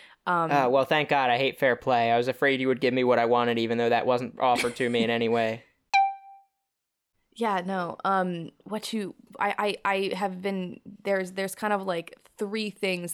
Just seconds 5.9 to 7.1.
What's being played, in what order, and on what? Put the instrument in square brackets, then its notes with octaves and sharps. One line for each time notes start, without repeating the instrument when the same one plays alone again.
[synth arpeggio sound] G5